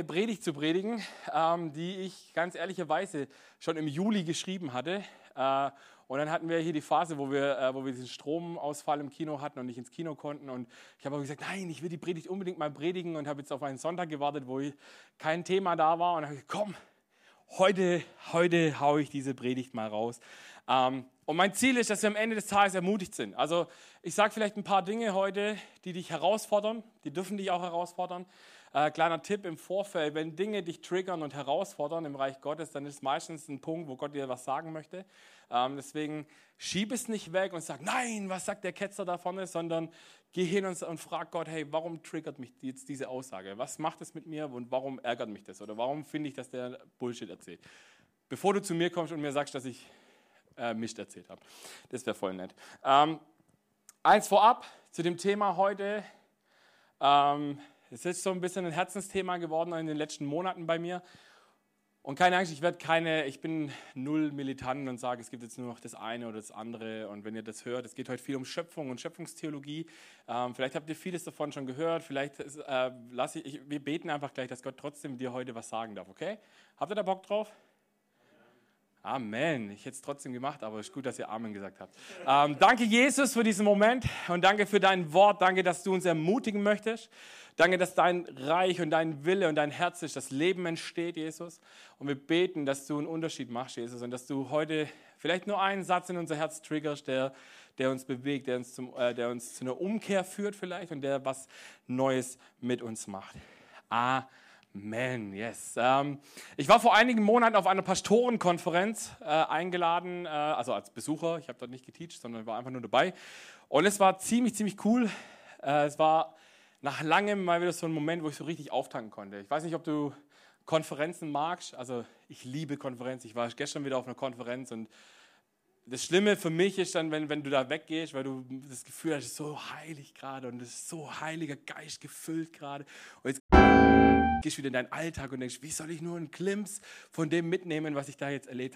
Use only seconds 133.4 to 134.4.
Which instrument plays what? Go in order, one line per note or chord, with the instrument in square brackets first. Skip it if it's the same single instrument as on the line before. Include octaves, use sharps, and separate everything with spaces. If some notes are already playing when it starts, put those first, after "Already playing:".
[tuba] A1 [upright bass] D#2 [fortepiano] G#2 B3 E4 [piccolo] G5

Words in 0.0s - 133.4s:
Predigt zu predigen, ähm, die ich ganz ehrlicherweise schon im Juli geschrieben hatte. Äh, und dann hatten wir hier die Phase, wo wir, äh, wo wir diesen Stromausfall im Kino hatten und nicht ins Kino konnten. Und ich habe gesagt, nein, ich will die Predigt unbedingt mal predigen und habe jetzt auf einen Sonntag gewartet, wo kein Thema da war. Und habe gesagt, komm, heute, heute haue ich diese Predigt mal raus. Ähm, und mein Ziel ist, dass wir am Ende des Tages ermutigt sind. Also ich sage vielleicht ein paar Dinge heute, die dich herausfordern. Die dürfen dich auch herausfordern. Äh, kleiner Tipp im Vorfeld, wenn Dinge dich triggern und herausfordern im Reich Gottes, dann ist meistens ein Punkt, wo Gott dir was sagen möchte. Ähm, deswegen schieb es nicht weg und sag, nein, was sagt der Ketzer da vorne, sondern geh hin und, und frag Gott, hey, warum triggert mich jetzt diese Aussage? Was macht es mit mir und warum ärgert mich das? Oder warum finde ich, dass der Bullshit erzählt? Bevor du zu mir kommst und mir sagst, dass ich äh, Mist erzählt habe. Das wäre voll nett. Ähm, eins vorab zu dem Thema heute. Ähm, es ist so ein bisschen ein Herzensthema geworden in den letzten Monaten bei mir. Und keine Angst, ich werde keine, ich bin null militant und sage, es gibt jetzt nur noch das eine oder das andere. Und wenn ihr das hört, es geht heute viel um Schöpfung und Schöpfungstheologie. Ähm, vielleicht habt ihr vieles davon schon gehört. Vielleicht äh, lasse ich, wir beten einfach gleich, dass Gott trotzdem dir heute was sagen darf. Okay? Habt ihr da Bock drauf? Amen. Ich hätte es trotzdem gemacht, aber es ist gut, dass ihr Amen gesagt habt. Ähm, danke, Jesus, für diesen Moment und danke für dein Wort. Danke, dass du uns ermutigen möchtest. Danke, dass dein Reich und dein Wille und dein Herz ist, das Leben entsteht, Jesus. Und wir beten, dass du einen Unterschied machst, Jesus, und dass du heute vielleicht nur einen Satz in unser Herz triggerst, der, der uns bewegt, der uns, zum, äh, der uns zu einer Umkehr führt vielleicht und der was Neues mit uns macht. Amen. Amen, yes. Ähm, ich war vor einigen Monaten auf einer Pastorenkonferenz äh, eingeladen, äh, also als Besucher. Ich habe dort nicht geteacht, sondern war einfach nur dabei. Und es war ziemlich, ziemlich cool. Äh, es war nach langem mal wieder so ein Moment, wo ich so richtig auftanken konnte. Ich weiß nicht, ob du Konferenzen magst. Also ich liebe Konferenzen. Ich war gestern wieder auf einer Konferenz und das Schlimme für mich ist dann, wenn, wenn du da weggehst, weil du das Gefühl hast, es ist so heilig gerade und es ist so heiliger Geist gefüllt gerade. Und jetzt